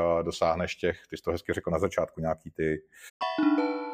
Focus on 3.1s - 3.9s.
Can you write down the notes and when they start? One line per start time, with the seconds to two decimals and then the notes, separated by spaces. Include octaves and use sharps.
3.21 E5 F#5 B5 C#6
3.38 D4 D#4
3.58 B4 A5